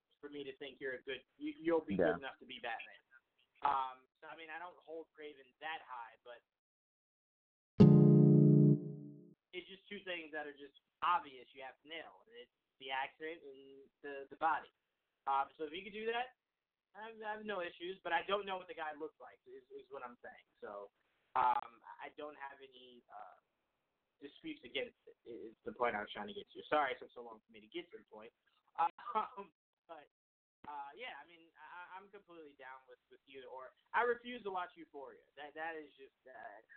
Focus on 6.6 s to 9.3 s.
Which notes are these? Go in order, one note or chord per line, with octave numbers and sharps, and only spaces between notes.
D3 F3 G#3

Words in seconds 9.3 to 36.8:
it's just two things that are just obvious. You have to nail. It's the accent and the the body. Um, so if you could do that, I have, I have no issues. But I don't know what the guy looks like. Is is what I'm saying. So um, I don't have any uh, disputes against it. Is the point I was trying to get to. Sorry it took so long for me to get to the point. Um, but uh, yeah, I mean I, I'm completely down with with either or. I refuse to watch Euphoria. That that is just uh,